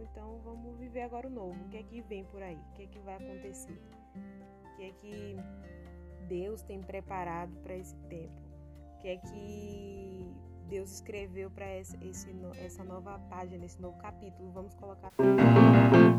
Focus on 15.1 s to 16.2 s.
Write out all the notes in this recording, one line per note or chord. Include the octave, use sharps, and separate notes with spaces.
C3 G3
C2 A#2
C3 F3 A3
C2
C3 F3 A3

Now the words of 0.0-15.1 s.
Então vamos viver agora o novo. O que é que vem por aí? O que é que vai acontecer? O que é que Deus tem preparado para esse tempo? O que é que Deus escreveu para essa nova página, esse novo capítulo, vamos colocar